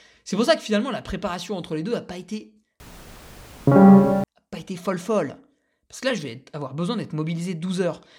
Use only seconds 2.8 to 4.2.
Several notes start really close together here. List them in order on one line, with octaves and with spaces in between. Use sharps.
C#3 C#4 G3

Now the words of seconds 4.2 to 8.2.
pas été folle folle. Parce que là, je vais avoir besoin d'être mobilisé 12 heures.